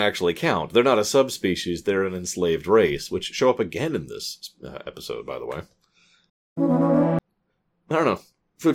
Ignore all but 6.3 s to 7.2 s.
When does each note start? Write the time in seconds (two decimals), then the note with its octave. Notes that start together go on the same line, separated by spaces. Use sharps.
6.57 E3 C#4
6.68 B3
6.80 C#4
6.92 D4